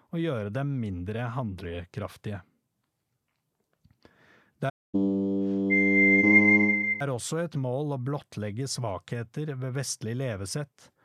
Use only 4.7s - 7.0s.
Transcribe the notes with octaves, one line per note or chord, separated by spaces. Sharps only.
G2
C7
G#2